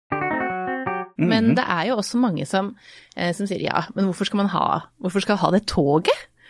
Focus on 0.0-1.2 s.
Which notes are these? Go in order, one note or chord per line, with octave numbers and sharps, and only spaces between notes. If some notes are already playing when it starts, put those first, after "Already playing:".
D3 G4
F#4
A3 C4 D#4
F#4
F#3
C4
F#3 G4